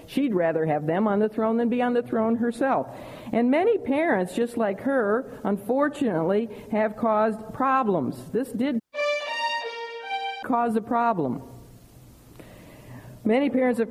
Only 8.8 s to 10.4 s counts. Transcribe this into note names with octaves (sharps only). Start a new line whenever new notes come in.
D5
A#5
A#4
G5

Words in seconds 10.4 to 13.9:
cause a problem. Many parents have